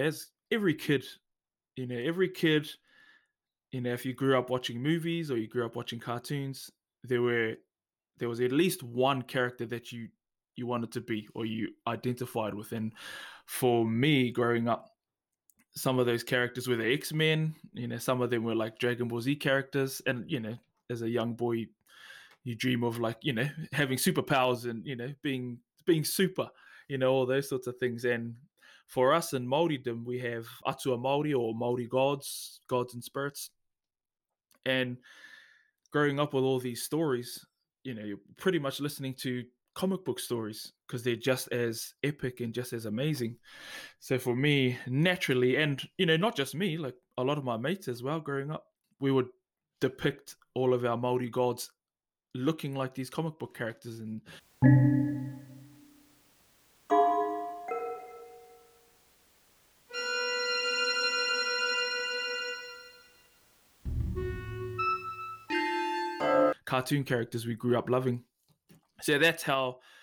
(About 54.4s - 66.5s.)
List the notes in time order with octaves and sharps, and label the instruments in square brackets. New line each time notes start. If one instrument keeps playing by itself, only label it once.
[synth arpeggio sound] C3 C4 D4
[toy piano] D#4 G#4 F5 B5 C6 D6
A#4 F#5
[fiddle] B4 F6
[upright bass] D1 A#1
E3 F#3
[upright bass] F2 A2 [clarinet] F#4
[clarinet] E6
[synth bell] D#4 F4 G6 [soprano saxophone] A5
[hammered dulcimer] D3 E5 [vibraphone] D4 C5 D#6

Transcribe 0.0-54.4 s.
as every kid, you know, every kid, you know, if you grew up watching movies or you grew up watching cartoons, there were there was at least one character that you you wanted to be or you identified with. And for me growing up, some of those characters were the X Men. You know, some of them were like Dragon Ball Z characters, and you know, as a young boy, you dream of like you know having superpowers and you know being being super. You know, all those sorts of things. And for us in Māoridom, we have Atua Māori or Māori gods, gods and spirits. And growing up with all these stories, you know, you're pretty much listening to comic book stories because they're just as epic and just as amazing. So for me, naturally, and you know, not just me, like a lot of my mates as well, growing up, we would depict all of our Maori gods looking like these comic book characters and